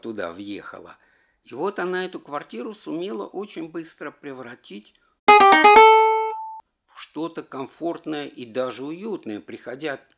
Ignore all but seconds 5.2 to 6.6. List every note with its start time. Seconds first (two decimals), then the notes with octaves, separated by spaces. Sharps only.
5.28 G#4
5.40 G4
5.52 D#4
5.64 G#4
5.76 A4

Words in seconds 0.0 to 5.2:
туда въехала– и вот она эту квартиру сумела очень быстро превратить